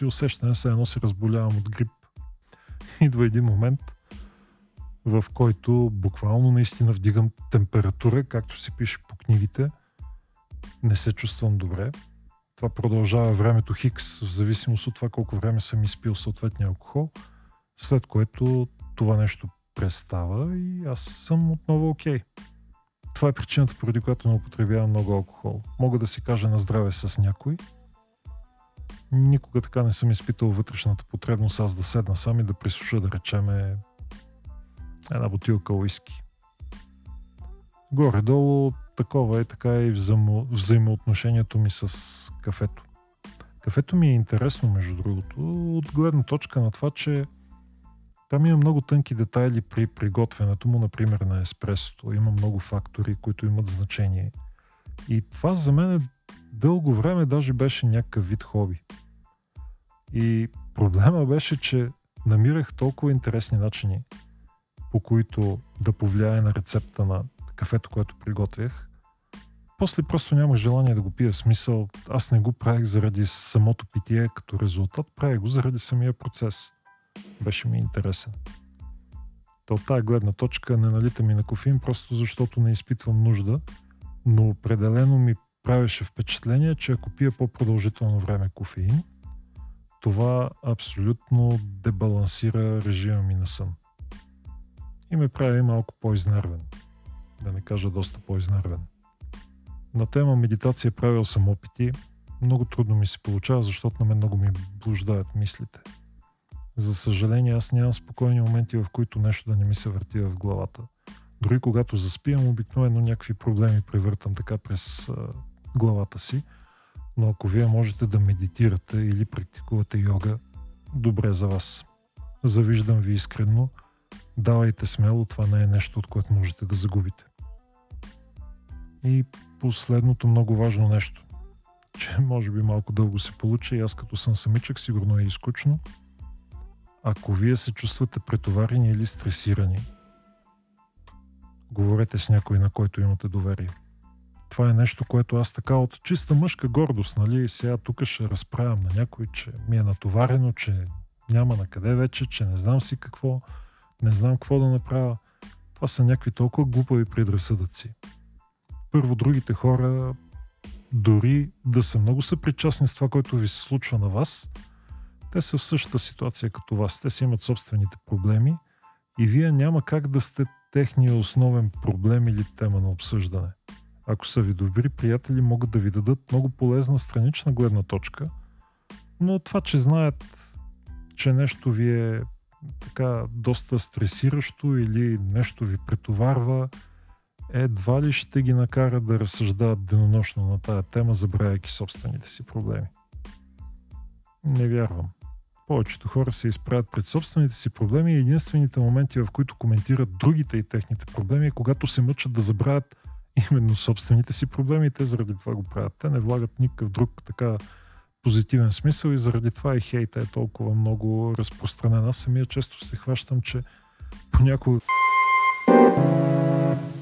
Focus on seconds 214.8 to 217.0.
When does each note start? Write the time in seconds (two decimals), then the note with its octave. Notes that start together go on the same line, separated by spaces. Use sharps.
214.89 C6
215.68 F#3 A#3 B3 D4 G4 C5
215.97 C#3 E3